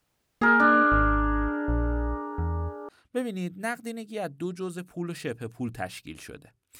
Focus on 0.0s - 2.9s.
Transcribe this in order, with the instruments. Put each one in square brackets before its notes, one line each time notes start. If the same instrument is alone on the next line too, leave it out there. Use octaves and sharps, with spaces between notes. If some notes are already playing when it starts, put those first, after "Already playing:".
[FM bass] A#3 [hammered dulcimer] G#4 A#4
[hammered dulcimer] D4
[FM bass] G#1
A#1
E2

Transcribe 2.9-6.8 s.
ببینید نقدینگی از دو جزء پول و شبه پول تشکیل شده.